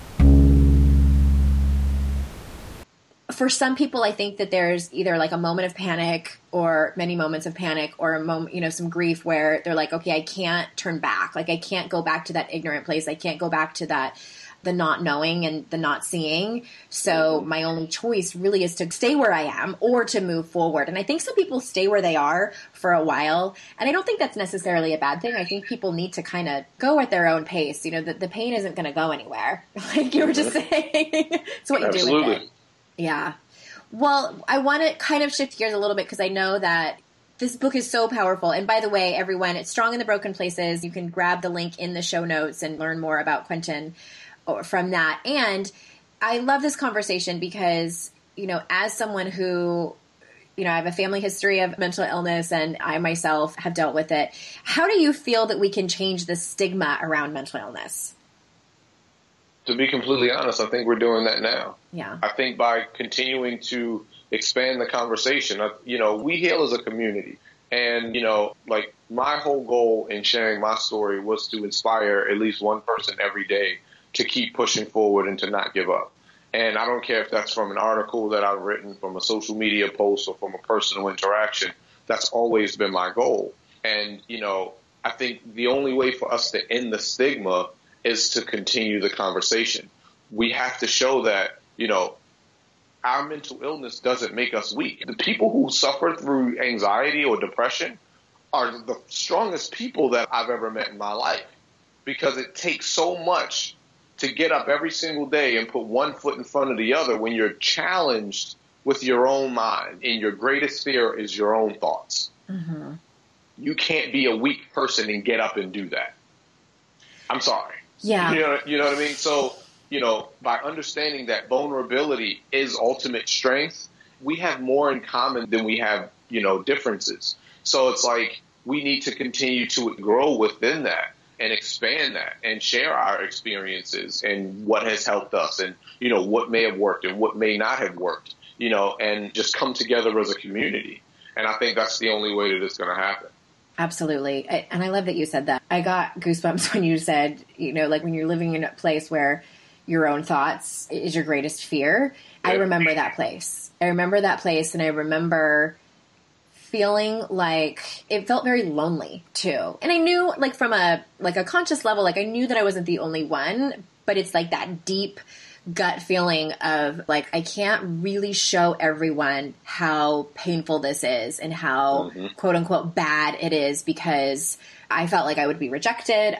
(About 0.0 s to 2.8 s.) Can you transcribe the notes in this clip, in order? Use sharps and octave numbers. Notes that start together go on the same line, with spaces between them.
C#2 D#3